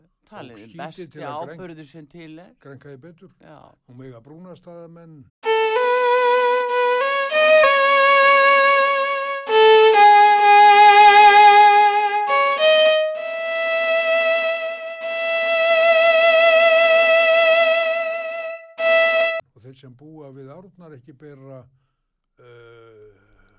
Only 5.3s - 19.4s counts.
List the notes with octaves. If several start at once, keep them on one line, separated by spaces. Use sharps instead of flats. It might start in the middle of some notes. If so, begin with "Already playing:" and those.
A4
B4
B4
C#5
D#5
C#5
A4
G#4
G#4
C#5
D#5
E5
E5
E5